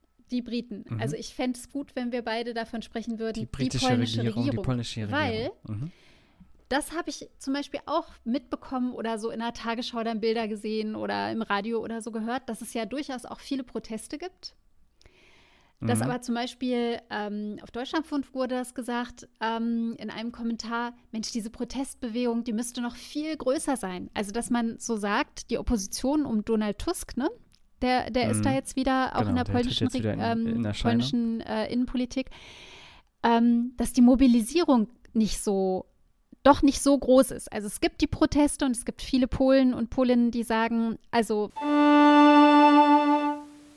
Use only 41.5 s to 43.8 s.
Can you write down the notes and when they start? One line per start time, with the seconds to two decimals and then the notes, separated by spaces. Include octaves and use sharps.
41.63 D4 A5